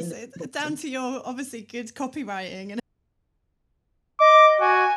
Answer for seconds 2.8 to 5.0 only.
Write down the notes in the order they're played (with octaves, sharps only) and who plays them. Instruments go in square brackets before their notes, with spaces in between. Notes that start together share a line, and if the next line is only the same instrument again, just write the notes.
[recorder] D#5 [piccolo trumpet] D6
[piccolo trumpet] F#4 [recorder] G#5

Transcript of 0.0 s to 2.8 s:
it's, it's down to your obviously good copywriting and